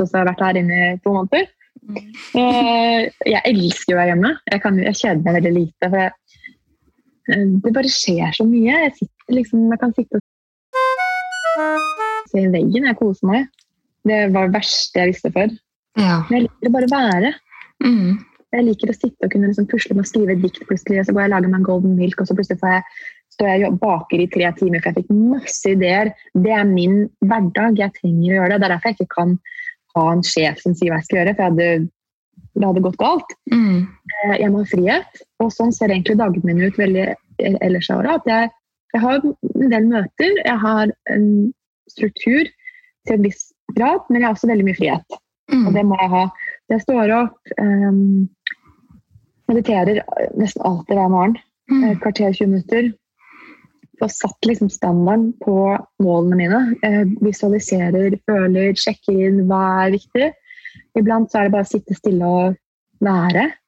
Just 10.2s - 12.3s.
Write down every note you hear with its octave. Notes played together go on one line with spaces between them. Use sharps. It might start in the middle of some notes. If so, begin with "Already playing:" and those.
C5
F#5
F#6
E5
D#4
D#6
A4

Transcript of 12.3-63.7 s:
og se i veggen. Jeg koser meg. Det var det verste jeg visste før. Ja. Men jeg liker å bare være. Mm. Jeg liker å sitte og kunne liksom pusle med å skrive et dikt plutselig, og så går jeg og lager meg en golden milk, og så plutselig får jeg står jeg og baker i tre timer, for jeg fikk masse ideer. Det er min hverdag. Jeg trenger å gjøre det. Det er derfor jeg ikke kan ha en sjef som sier hva jeg skal gjøre. for hadde det hadde gått galt. Mm. Eh, jeg må ha frihet. Og sånn ser egentlig dagene mine ut veldig ellers av året. At jeg, jeg, har en del møter, jeg har en struktur til en viss grad, men jeg har også veldig mye frihet. Mm. Og det må jeg ha. Jeg står opp, um, mediterer nesten alltid hver morgen. Mm. Et kvarter, 20 minutter. Får satt liksom standarden på målene mine. Jeg visualiserer, føler, sjekker inn hva er viktig. Iblant så er det bare å sitte stille og være.